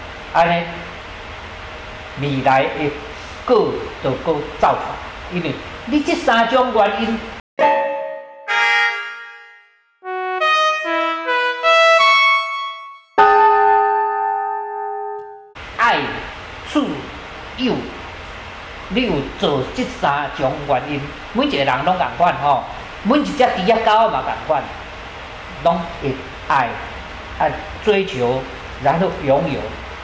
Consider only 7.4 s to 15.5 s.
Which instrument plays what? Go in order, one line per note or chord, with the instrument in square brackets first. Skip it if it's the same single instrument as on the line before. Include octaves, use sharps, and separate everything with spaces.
[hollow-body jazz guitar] C#5 D#5 A5
[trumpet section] A#3 G#4 A#4
[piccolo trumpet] F#4
D#5
E4
B4
E5
C#6
[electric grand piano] G#4 G5 A5 D#6 F#6